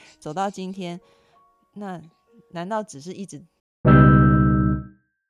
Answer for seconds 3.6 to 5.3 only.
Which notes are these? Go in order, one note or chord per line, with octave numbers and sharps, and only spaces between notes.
C#2 B2 G3 D#4 E6 G6